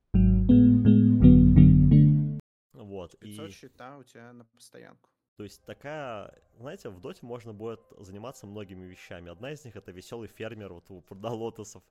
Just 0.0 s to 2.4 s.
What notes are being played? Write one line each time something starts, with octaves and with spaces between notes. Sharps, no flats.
G#1 G#2 F#3
A2 G#3 B3
A2 G#3 B3
G#1 F#2 D3 F#3 B3
G#1 F#2 D3 F#3 B3
D3 A3 D4